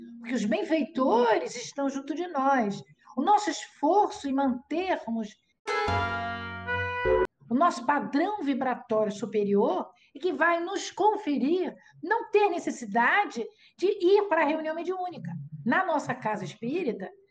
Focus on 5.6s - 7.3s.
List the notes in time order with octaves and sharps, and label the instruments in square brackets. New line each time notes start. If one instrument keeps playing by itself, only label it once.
[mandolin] G#4 B4 G#5 [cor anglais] A4
[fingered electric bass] F#2 [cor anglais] A#3 [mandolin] F5
[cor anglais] B4
[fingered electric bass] A1 [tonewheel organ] F#4 A4 C5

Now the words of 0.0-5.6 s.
Porque os benfeitores estão junto de nós. O nosso esforço em mantermos